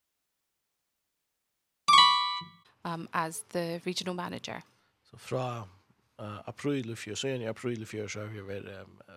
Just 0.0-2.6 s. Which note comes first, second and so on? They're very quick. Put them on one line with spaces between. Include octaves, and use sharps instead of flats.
D6 C#6 B5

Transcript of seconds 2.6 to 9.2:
um, as the regional manager. So fra uh, april i fjør, så i april i fjør så har vi vært um,